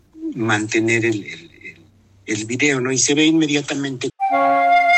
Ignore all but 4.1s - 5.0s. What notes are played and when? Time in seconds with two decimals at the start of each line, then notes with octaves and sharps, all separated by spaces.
4.19 G5
4.29 C#4 F5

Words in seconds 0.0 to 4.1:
mantener el, el, video, ¿no? Y se ve inmediatamente